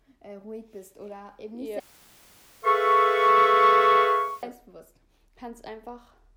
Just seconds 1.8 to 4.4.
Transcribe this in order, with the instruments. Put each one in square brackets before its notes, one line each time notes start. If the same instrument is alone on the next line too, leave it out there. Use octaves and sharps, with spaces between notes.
[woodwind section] G#4 A4 B4 E5 F5 C#6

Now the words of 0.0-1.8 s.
äh, ruhig bist oder eben nicht yeah.